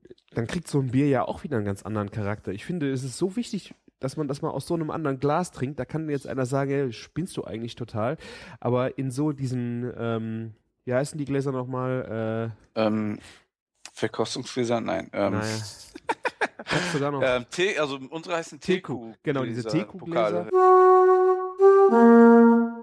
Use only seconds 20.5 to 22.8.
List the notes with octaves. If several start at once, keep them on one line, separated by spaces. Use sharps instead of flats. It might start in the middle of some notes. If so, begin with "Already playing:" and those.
F#4
G4
A#3